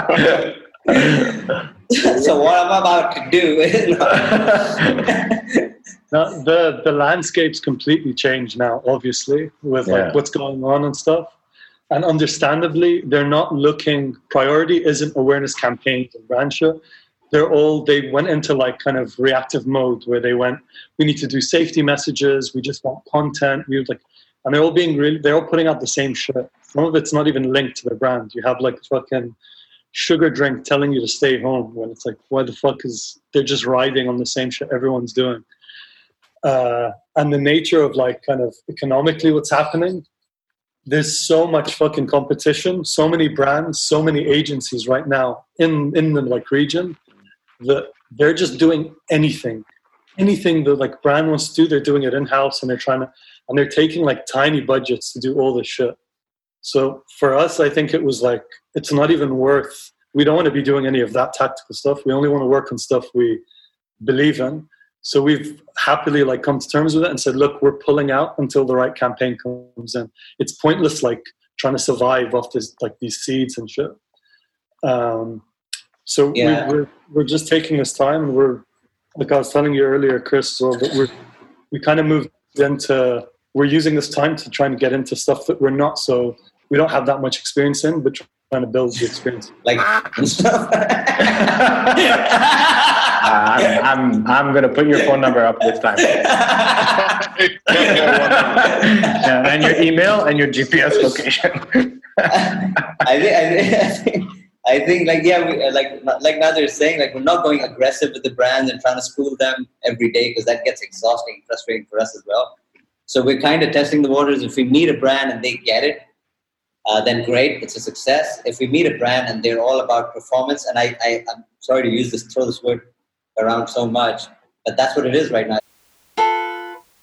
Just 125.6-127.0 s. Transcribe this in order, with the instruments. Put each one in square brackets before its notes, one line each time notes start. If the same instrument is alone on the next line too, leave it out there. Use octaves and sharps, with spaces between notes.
[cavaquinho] F4 A4 B4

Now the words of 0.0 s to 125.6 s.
so what I'm about to do is No, the the landscape's completely changed now, obviously, with Yeah. like what's going on and stuff. And understandably, they're not looking. Priority isn't awareness campaigns and brand share. They're all they went into like kind of reactive mode where they went. We need to do safety messages. We just want content. We would like, and they're all being really. They're all putting out the same shit. Some of it's not even linked to their brand. You have like a fucking sugar drink telling you to stay home when it's like, why the fuck is they're just riding on the same shit everyone's doing uh, and the nature of like kind of economically what's happening there's so much fucking competition so many brands so many agencies right now in in the like region that they're just doing anything anything that like brand wants to do they're doing it in-house and they're trying to and they're taking like tiny budgets to do all this shit so for us i think it was like it's not even worth we don't want to be doing any of that tactical stuff we only want to work on stuff we believe in so we've happily like come to terms with it and said, look, we're pulling out until the right campaign comes in. It's pointless like trying to survive off this like these seeds and shit. Um, so Yeah. we, we're we're just taking this time and we're like I was telling you earlier, Chris, so that we're we kind of moved into we're using this time to try and get into stuff that we're not so we don't have that much experience in, but trying to build the experience. like and stuff. I'm, I'm I'm gonna put your phone number up this time. Yeah, and your email and your GPS location. I think, I think, I think, I think, like, yeah, we, uh, like, like Nader is saying, like, we're not going aggressive with the brands and trying to school them every day because that gets exhausting and frustrating for us as well. So we're kind of testing the waters. If we meet a brand and they get it, uh, then great, it's a success. If we meet a brand and they're all about performance, and I, I, I'm sorry to use this, throw this word around so much, but that's what it is right now.